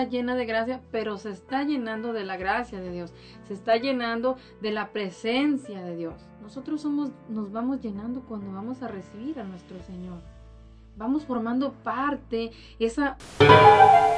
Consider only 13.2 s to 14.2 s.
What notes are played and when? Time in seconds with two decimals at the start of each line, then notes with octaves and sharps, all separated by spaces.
13.40 D3
13.49 D#3 B5
13.64 G#5
13.78 G5
13.92 F5